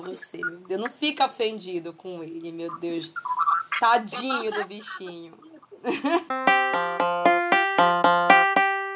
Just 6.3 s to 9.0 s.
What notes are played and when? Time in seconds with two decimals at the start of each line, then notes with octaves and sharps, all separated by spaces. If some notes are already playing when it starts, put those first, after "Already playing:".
Already playing: C4
6.47 G4
6.73 F3
7.00 F3
7.25 F4
7.52 G4
7.78 F3
8.04 F3
8.30 G4
8.56 G4